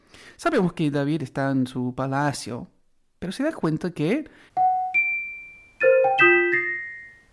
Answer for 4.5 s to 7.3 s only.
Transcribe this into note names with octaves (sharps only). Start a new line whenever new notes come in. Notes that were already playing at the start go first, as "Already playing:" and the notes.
F#5
D7
A#4 C5 F6 A6 D#7
G5
F4 D#6 G6 B6 E7 G7
A6 A#6 C7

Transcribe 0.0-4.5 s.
Sabemos que David está en su palacio, pero se da cuenta que